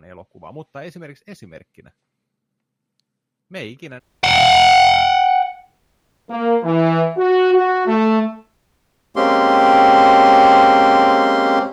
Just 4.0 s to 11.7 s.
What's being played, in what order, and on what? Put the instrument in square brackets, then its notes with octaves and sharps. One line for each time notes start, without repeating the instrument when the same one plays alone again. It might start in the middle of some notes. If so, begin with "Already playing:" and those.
[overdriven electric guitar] F#5 G5
[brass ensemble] A#3
E3
F#4
F#4
A3
[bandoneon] G#3 A#3 C4 C#4 G4 C6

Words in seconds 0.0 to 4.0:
elokuvaan. Mutta esimerkiksi esimerkkinä, me ei ikinä